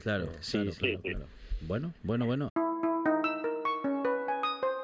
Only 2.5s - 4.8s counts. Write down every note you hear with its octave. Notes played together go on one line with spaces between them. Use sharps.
E4
E4
D#4
E6
A#4
C#6
C#4
B4
G#5
D#6
C5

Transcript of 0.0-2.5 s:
Claro, Sí, claro, sí. claro, sí. claro. Bueno, bueno, bueno.